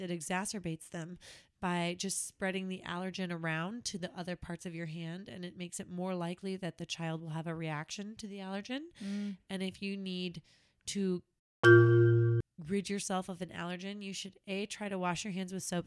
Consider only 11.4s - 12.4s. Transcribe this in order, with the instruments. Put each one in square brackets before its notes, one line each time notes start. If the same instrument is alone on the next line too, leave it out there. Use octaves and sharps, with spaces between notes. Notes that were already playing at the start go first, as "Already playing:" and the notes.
[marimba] A#2 F4 G6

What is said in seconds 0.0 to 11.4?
It exacerbates them by just spreading the allergen around to the other parts of your hand, and it makes it more likely that the child will have a reaction to the allergen. Mm. And if you need to